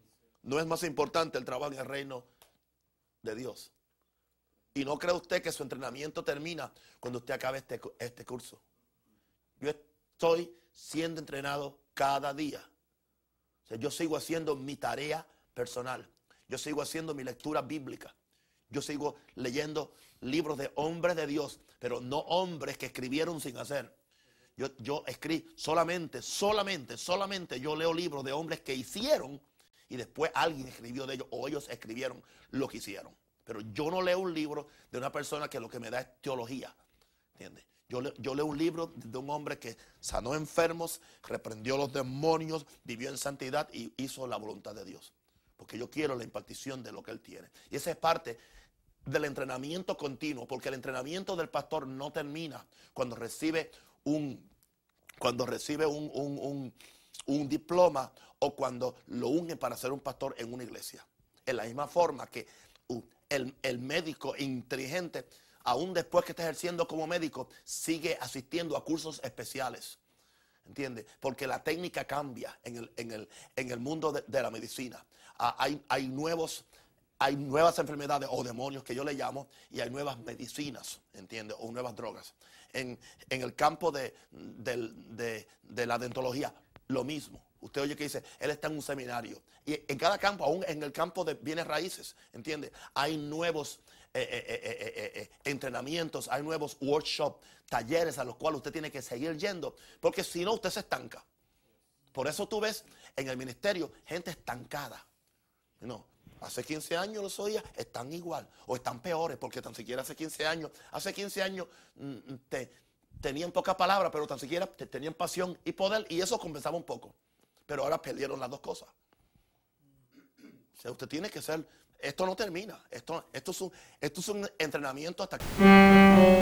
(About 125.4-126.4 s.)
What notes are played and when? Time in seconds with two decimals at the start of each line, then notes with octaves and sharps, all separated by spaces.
125.59 G3
126.11 F#3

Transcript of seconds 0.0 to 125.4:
No es más importante el trabajo en el reino de Dios. Y no cree usted que su entrenamiento termina cuando usted acabe este, este curso. Yo estoy siendo entrenado cada día. yo sigo haciendo mi tarea personal. Yo sigo haciendo mi lectura bíblica. Yo sigo leyendo libros de hombres de Dios, pero no hombres que escribieron sin hacer. Yo, yo escribí solamente, solamente, solamente yo leo libros de hombres que hicieron y después alguien escribió de ellos o ellos escribieron lo que hicieron. Pero yo no leo un libro de una persona que lo que me da es teología. ¿Entiendes? Yo, yo leo un libro de un hombre que sanó enfermos, reprendió los demonios, vivió en santidad y hizo la voluntad de Dios. Porque yo quiero la impartición de lo que él tiene. Y esa es parte del entrenamiento continuo, porque el entrenamiento del pastor no termina cuando recibe un, cuando recibe un, un diploma o cuando lo une para ser un pastor en una iglesia. En la misma forma que el, médico inteligente, aún después que está ejerciendo como médico, sigue asistiendo a cursos especiales. ¿Entiendes? Porque la técnica cambia en el, en el, en el mundo de, la medicina. Ah, hay, hay, nuevos, hay nuevas enfermedades o demonios que yo le llamo y hay nuevas medicinas, ¿entiendes? O nuevas drogas. En, el campo de, de la dentología, lo mismo. Usted oye que dice, él está en un seminario. Y en cada campo, aún en el campo de bienes raíces, ¿entiende? Hay nuevos eh, eh, eh, entrenamientos, hay nuevos workshops, talleres a los cuales usted tiene que seguir yendo, porque si no, usted se estanca. Por eso tú ves en el ministerio gente estancada. No, hace 15 años los oías, están igual, o están peores, porque tan siquiera hace 15 años, hace 15 años mm, te, tenían pocas palabras, pero tan siquiera tenían pasión y poder, y eso compensaba un poco pero ahora perdieron las dos cosas. Usted tiene que ser, esto no termina, esto, esto, es un, esto es entrenamiento hasta